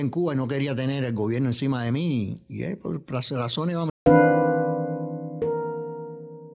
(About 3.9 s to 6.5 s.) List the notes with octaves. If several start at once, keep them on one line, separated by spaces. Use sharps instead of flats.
D#3 E3 C4 D4 B4 F5
A#4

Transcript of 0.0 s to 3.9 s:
en Cuba y no quería tener el gobierno encima de mí. Y es por razones, vamos